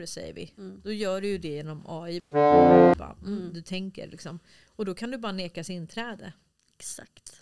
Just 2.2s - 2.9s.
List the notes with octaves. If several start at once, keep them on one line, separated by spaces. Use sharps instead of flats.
D3
F2
F3